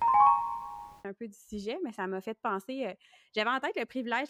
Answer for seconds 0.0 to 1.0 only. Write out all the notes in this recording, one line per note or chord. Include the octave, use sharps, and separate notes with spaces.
A#5
C6
G#5
C#6
A#5